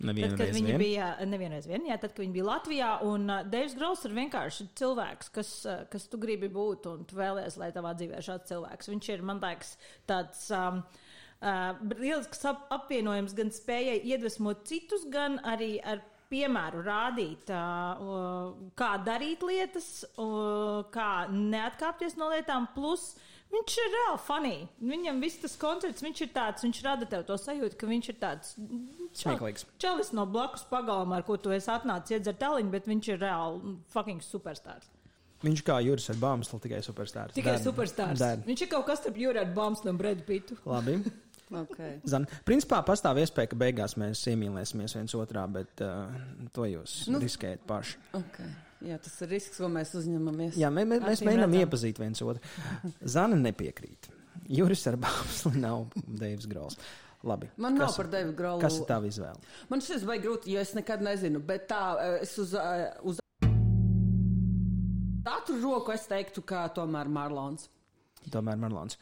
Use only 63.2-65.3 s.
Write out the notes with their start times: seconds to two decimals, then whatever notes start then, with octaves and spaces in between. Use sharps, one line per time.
63.42 A1 F#3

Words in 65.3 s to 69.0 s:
ātru roku es teiktu, ka tomēr Marlons. Tomēr Marlons.